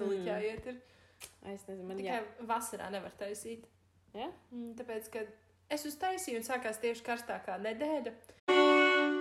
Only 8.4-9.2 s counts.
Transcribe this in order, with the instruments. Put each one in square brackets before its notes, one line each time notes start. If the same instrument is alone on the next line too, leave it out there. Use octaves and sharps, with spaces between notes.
[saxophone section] D4 F#4